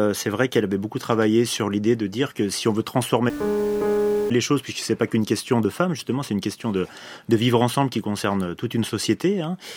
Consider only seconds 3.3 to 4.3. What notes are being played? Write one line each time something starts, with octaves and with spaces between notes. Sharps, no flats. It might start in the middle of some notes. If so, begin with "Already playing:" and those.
Already playing: D4
G#3
G#3